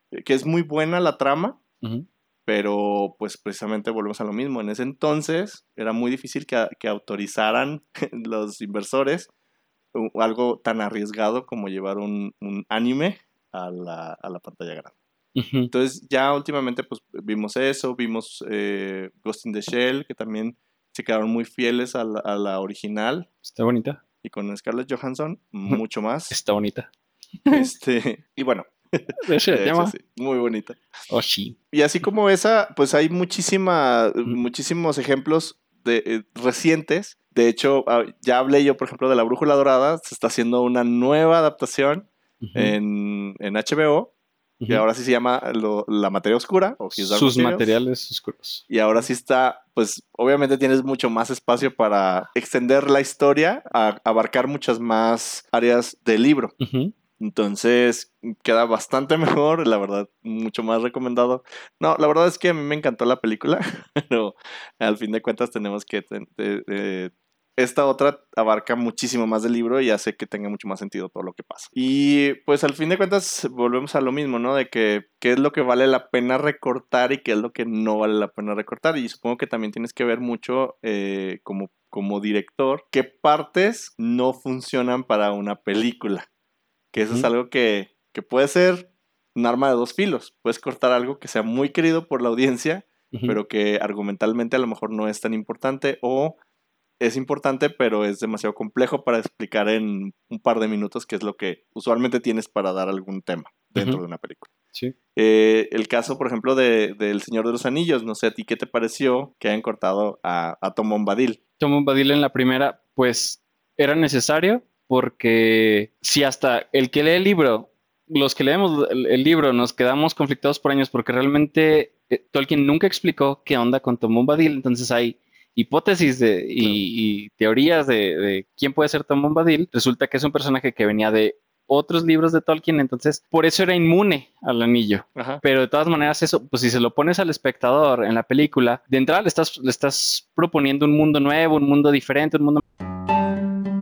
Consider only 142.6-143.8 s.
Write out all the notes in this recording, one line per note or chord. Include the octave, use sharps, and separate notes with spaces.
F#2
G3 A5
G3
G3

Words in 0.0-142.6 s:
que es muy buena la trama, Ujú. pero pues precisamente volvemos a lo mismo. En ese entonces era muy difícil que, que autorizaran los inversores algo tan arriesgado como llevar un, un anime a la, a la pantalla grande. Entonces ya últimamente pues vimos eso, vimos eh, Ghost in the Shell, que también se quedaron muy fieles a la, a la original Está bonita. y con Scarlett Johansson mucho más. Está bonita. este, y bueno, ¿Eso se eso llama? sí, muy bonita. Oh, sí. Y así como esa, pues hay muchísima, muchísimos ejemplos de, eh, recientes. De hecho, ah, ya hablé yo, por ejemplo, de La Brújula Dorada. Se está haciendo una nueva adaptación en, en HBO que ahora sí se llama la materia oscura. O Sus materiales oscuros. Y ahora sí está, pues obviamente tienes mucho más espacio para extender la historia, a abarcar muchas más áreas del libro. Entonces queda bastante mejor, la verdad, mucho más recomendado. No, la verdad es que a mí me encantó la película, pero al fin de cuentas tenemos que esta otra abarca muchísimo más del libro y hace que tenga mucho más sentido todo lo que pasa. Y pues al fin de cuentas volvemos a lo mismo, ¿no? De que qué es lo que vale la pena recortar y qué es lo que no vale la pena recortar. Y supongo que también tienes que ver mucho eh, como, como director qué partes no funcionan para una película. Que eso es algo que, que puede ser un arma de dos filos. Puedes cortar algo que sea muy querido por la audiencia, pero que argumentalmente a lo mejor no es tan importante o es importante, pero es demasiado complejo para explicar en un par de minutos qué es lo que usualmente tienes para dar algún tema dentro de una película. Sí. Eh, el caso, por ejemplo, de, El Señor de los Anillos, no sé a ti qué te pareció que hayan cortado a, a Tom Bombadil. Tom Bombadil en la primera, pues era necesario porque si hasta el que lee el libro, los que leemos el, libro nos quedamos conflictados por años porque realmente eh, Tolkien nunca explicó qué onda con Tom Bombadil, entonces hay hipótesis de, y, teorías de, quién puede ser Tom Bombadil, resulta que es un personaje que venía de otros libros de Tolkien, entonces por eso era inmune al anillo. Pero de todas maneras, eso, pues si se lo pones al espectador en la película, de entrada le estás, le estás proponiendo un mundo nuevo, un mundo diferente, un mundo